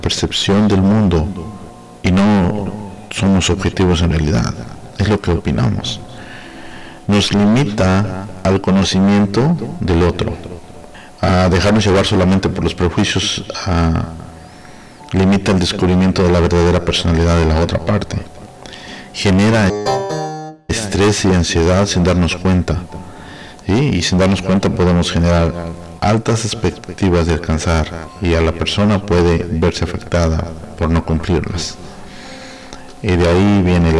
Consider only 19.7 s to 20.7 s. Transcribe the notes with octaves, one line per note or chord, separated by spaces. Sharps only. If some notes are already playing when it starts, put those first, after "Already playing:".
Already playing: G#2
C3 G3 C4
D#3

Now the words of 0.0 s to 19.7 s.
percepción del mundo y no somos objetivos en realidad. Es lo que opinamos. Nos limita al conocimiento del otro, a dejarnos llevar solamente por los prejuicios, limita el descubrimiento de la verdadera personalidad de la otra parte, genera